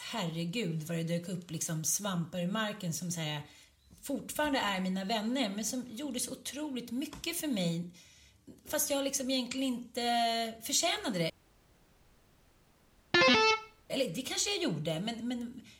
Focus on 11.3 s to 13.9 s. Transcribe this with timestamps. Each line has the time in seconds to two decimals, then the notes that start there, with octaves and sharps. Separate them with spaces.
13.15 F4
13.21 C5
13.28 B3
13.34 A4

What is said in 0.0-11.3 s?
Herregud vad det dök upp liksom svampar i marken som säger fortfarande är mina vänner men som gjorde så otroligt mycket för mig. Fast jag liksom egentligen inte förtjänade det.